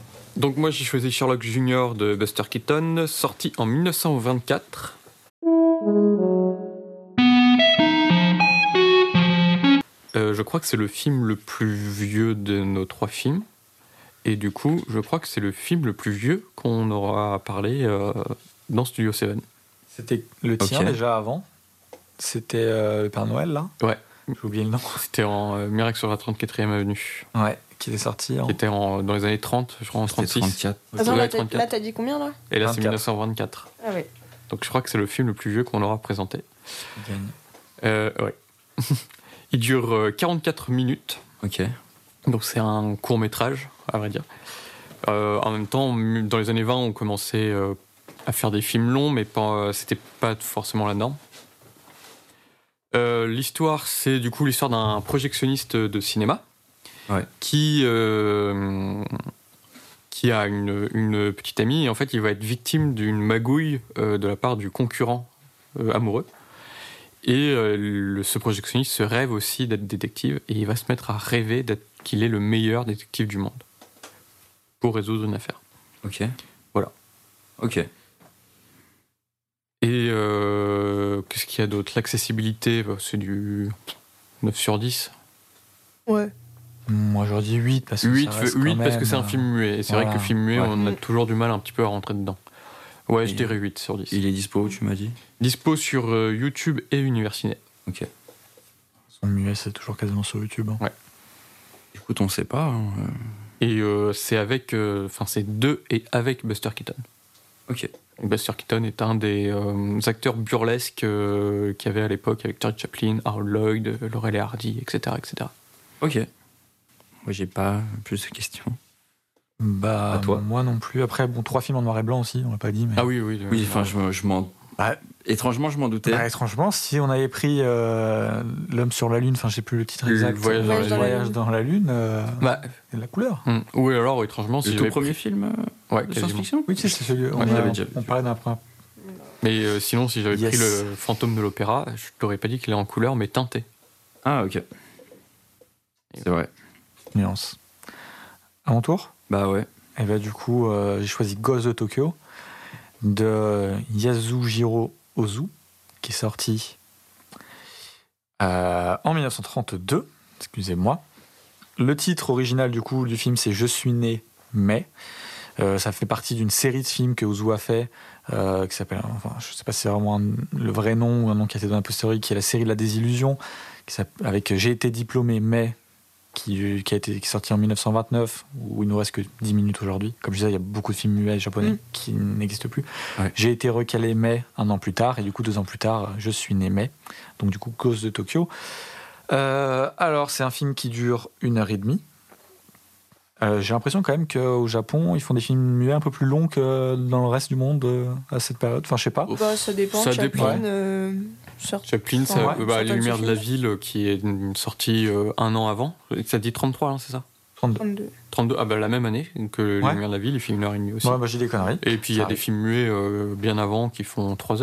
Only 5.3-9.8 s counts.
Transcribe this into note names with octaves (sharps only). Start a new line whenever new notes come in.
E4
G#3
F#3
B3
E5
D#4
F3
G#5
F#4
F3
C#4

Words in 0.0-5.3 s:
Donc moi j'ai choisi Sherlock Junior de Buster Keaton, sorti en 1924.